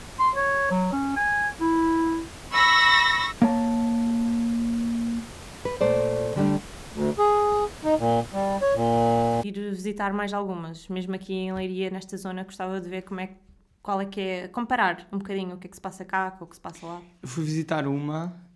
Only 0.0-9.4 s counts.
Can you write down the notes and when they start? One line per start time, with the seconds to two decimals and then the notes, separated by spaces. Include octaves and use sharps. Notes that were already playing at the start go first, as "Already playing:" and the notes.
0.19 C6
0.36 C#5
0.71 F#3
0.92 C#4
1.16 G#5
1.61 E4
2.52 B5 C#6 E6 A#6
3.42 A#3 C#5 A5
5.65 B4
5.81 A#2 A3 C5 D5
6.36 D3 G3 A3 D4
6.93 D2
7.19 G#4
7.84 D#4
7.99 A#2
8.33 G3
8.62 C#5
8.75 A#2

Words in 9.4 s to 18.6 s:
ir visitar mais algumas, mesmo aqui em Leiria, nesta zona, gostava de ver como é, que- qual é que é. comparar um bocadinho o que é que se passa cá com o que se passa lá. Eu fui visitar uma,